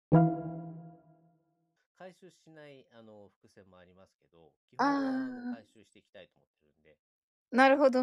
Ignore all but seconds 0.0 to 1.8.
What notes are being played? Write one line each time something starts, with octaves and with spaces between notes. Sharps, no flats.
D#3 E3 E4 F5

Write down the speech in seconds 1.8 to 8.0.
回収しないあの伏線もありますけど、基本はあのあー回収していきたいと思ってるんで、なるほど。